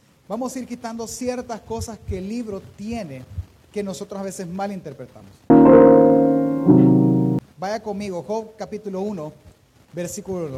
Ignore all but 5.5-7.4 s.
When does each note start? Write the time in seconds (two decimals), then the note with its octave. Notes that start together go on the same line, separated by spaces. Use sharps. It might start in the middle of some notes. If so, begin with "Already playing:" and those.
Already playing: D#3 A#3 C#4 F4 A#4
5.65 C5
5.72 A#4
6.66 C3 D#3 F#3